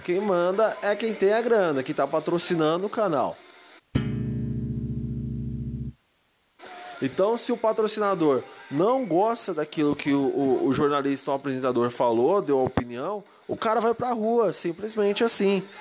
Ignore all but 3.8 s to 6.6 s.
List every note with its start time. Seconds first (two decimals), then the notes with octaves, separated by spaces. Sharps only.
3.95 C2 A#2 D3 G#3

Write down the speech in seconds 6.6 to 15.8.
Então, se o patrocinador não gosta daquilo que o, o, o jornalista ou apresentador falou, deu a opinião, o cara vai pra rua, simplesmente assim.